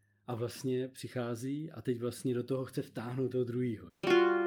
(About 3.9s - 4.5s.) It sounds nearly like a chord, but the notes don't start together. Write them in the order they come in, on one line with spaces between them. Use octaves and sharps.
G3 F#4 F4